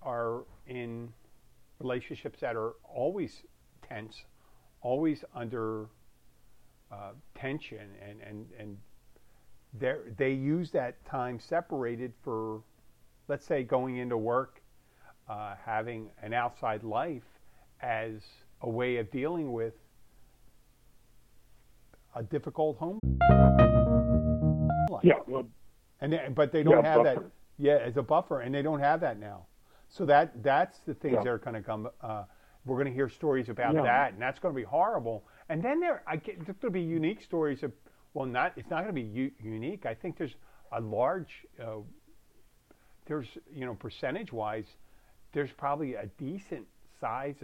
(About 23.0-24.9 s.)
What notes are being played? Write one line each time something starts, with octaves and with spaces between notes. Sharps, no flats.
C2
F5
C2 D#5
A#2 D#5
A#3
D#2
D#3
F5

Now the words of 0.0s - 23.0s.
are in relationships that are always tense, always under uh, tension, and and and they they use that time separated for, let's say, going into work, uh, having an outside life as a way of dealing with a difficult home